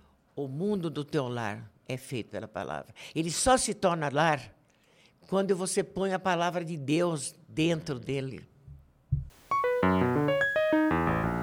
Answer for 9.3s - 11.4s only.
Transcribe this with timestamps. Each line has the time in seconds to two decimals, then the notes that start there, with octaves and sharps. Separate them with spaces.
9.51 C#6
9.64 B4
9.83 F#2
10.01 B2
10.16 D3
10.28 C#5
10.41 G#6
10.56 D#5
10.73 D#4
10.91 E2
11.07 A1
11.23 A#1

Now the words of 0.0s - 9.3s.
o mundo do teu lar é feito pela palavra. Ele só se torna lar quando você põe a palavra de Deus dentro dele.